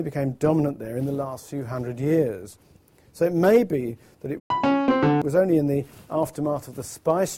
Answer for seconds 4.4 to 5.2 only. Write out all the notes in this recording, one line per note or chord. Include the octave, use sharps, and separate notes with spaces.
B5
C#4
C4
D3